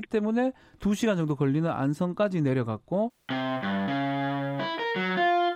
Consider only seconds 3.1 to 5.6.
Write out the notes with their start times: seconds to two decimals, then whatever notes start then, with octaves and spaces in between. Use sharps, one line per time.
3.30 C3
3.63 G2
3.88 C#3
4.59 E4
4.79 A#4
4.96 F#3
5.17 F4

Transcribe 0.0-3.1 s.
때문에 2시간 정도 걸리는 안성까지 내려갔고